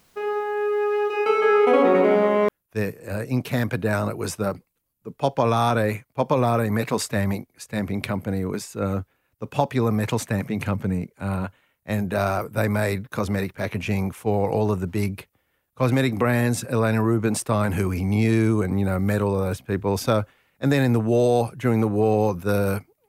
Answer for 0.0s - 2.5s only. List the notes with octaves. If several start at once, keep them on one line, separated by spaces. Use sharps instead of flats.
G#4
G#4
A4
G#4
B3
C#4
F#3
F#3
G#3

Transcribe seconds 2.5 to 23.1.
The, uh, in Camperdown, it was the the Popolare Popolare Metal Stamping Stamping Company. It was uh, the popular metal stamping company, uh, and uh, they made cosmetic packaging for all of the big cosmetic brands, Elena Rubinstein, who he knew, and you know met all of those people. So, and then in the war, during the war, the